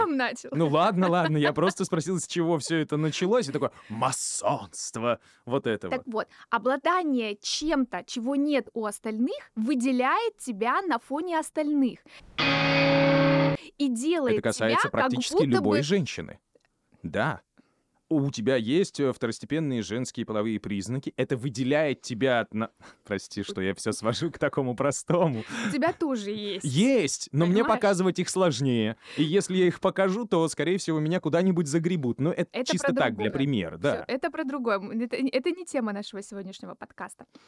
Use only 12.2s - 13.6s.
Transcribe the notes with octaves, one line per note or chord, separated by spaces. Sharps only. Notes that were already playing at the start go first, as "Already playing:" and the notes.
D#3 C#4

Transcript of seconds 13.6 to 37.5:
и делает Это касается тебя, практически любой бы... женщины. Да у тебя есть э, второстепенные женские половые признаки, это выделяет тебя от... На... Прости, что я все свожу к такому простому. У тебя тоже есть. Есть, но Понимаешь? мне показывать их сложнее. И если я их покажу, то, скорее всего, меня куда-нибудь загребут. Но это, это чисто так, для примера, да. Всё, это про другое. Это, это не тема нашего сегодняшнего подкаста.